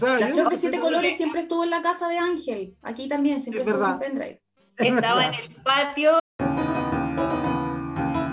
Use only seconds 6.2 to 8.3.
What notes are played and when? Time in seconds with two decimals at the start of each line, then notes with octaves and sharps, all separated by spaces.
6.39 D#2 C#3 E3 C#4
6.57 B3 D#4
6.68 E4
6.74 B3 D#4
6.91 D#2 C#3 E3
7.17 C#4 E4
7.30 B3 D#4
7.43 D#2 C#3 E3 B3
7.96 D#2 C#3 E3
8.14 E4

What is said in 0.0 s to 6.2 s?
sea, La flor de siete colores siempre estuvo en la casa de Ángel. Aquí también siempre Es estuvo en un pendrive. es Estaba en el patio